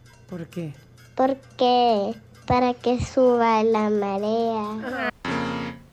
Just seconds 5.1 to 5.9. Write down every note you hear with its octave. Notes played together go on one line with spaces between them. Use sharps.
F2 C#3 A#3